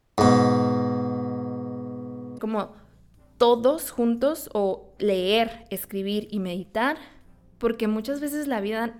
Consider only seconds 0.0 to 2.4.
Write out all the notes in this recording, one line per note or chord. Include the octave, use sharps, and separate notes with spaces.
G#2 B2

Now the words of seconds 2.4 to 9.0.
como todos juntos o leer, escribir y meditar, porque muchas veces la vida